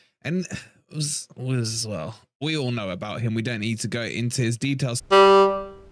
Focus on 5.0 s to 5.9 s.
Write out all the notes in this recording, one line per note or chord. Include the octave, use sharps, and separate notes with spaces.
G3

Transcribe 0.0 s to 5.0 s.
And was was well we all know about him. We don't need to go into his details.